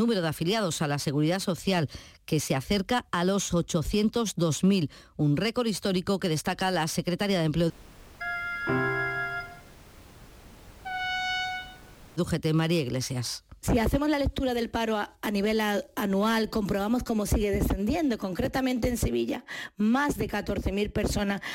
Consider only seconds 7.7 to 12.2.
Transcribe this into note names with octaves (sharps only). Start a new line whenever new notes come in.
F5 G#6
C3 E4
F#5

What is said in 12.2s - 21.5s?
de María Iglesias. Si hacemos la lectura del paro a, a nivel anual, comprobamos cómo sigue descendiendo. Concretamente en Sevilla, más de 14.000 personas